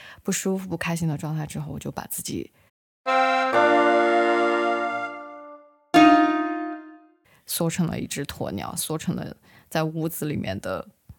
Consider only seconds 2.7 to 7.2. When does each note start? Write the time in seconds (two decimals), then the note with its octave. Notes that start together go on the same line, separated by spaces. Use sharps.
3.07 C4 F5 G5 E6
3.53 A#2 D4 F5 D6
5.94 D#4 F4